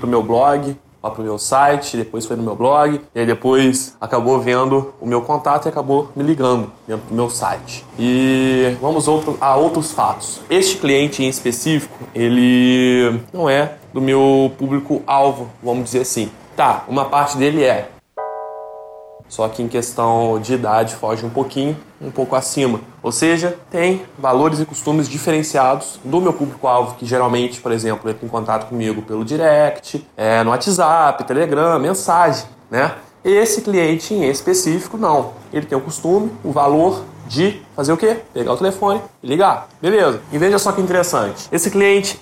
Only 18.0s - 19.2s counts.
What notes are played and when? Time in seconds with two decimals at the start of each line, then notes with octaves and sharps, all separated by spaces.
18.17 A4 C#5 D#5 F#5 G5 B5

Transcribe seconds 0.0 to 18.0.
pro meu blog, lá pro meu site, depois foi no meu blog, e aí depois acabou vendo o meu contato e acabou me ligando dentro do meu site. E vamos outro, a outros fatos. Este cliente em específico, ele não é do meu público-alvo, vamos dizer assim. Tá, uma parte dele é,